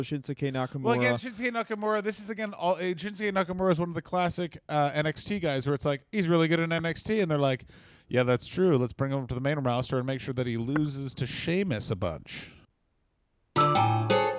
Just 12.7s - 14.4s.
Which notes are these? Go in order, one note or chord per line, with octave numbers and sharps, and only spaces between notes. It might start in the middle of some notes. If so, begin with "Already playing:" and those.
D3 F4 D5 E6
A2 G5 G#5 A#5
G#4 A4 C5 C#5